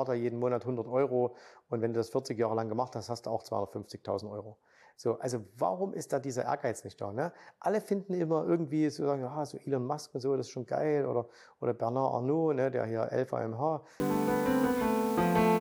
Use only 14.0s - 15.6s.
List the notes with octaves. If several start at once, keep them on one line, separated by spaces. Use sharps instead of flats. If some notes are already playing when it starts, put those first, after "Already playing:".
Already playing: D3 G3 B3
A3
B3
C4
B3
A3
F3
A3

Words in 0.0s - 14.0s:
da jeden Monat 100 Euro. Und wenn du das 40 Jahre lang gemacht hast, hast du auch 250.000 Euro. So, also warum ist da dieser Ehrgeiz nicht da? Ne? Alle finden immer irgendwie so sagen, ah, so Elon Musk und so, das ist schon geil. Oder, oder Bernard Arnault, ne, der hier 11 AMH